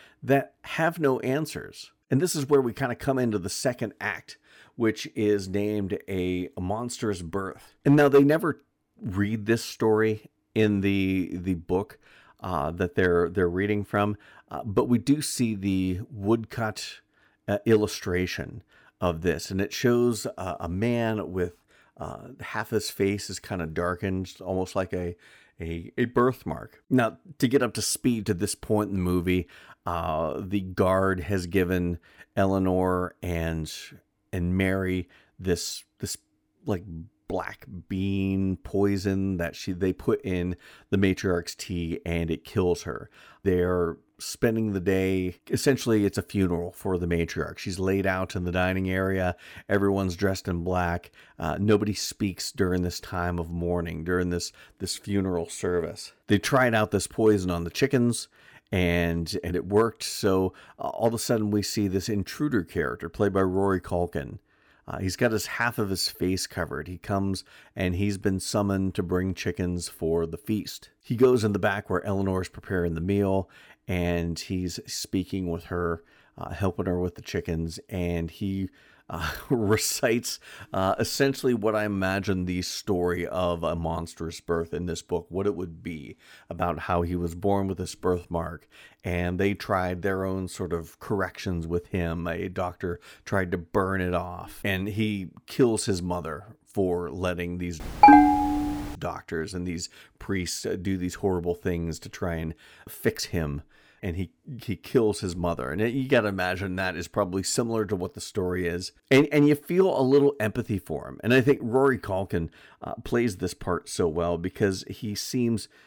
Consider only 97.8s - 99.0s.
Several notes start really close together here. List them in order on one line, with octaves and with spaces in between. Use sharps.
G#5 D4 F#5